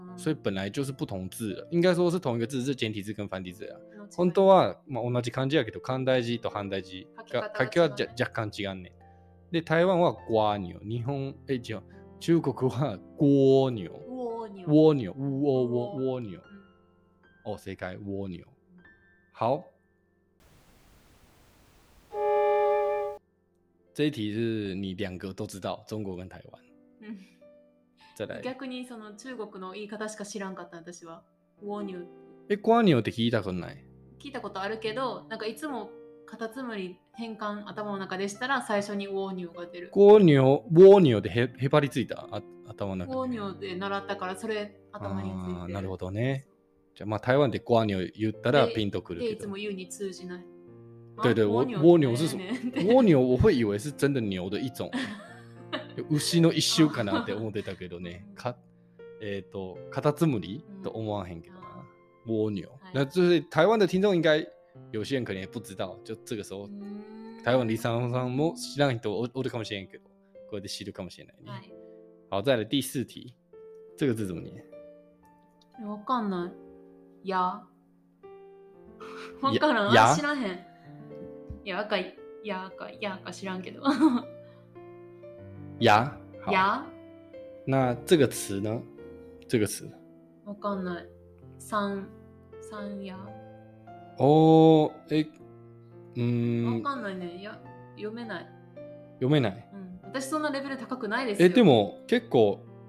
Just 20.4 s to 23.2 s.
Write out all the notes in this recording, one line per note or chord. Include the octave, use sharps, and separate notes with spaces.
G#4 D5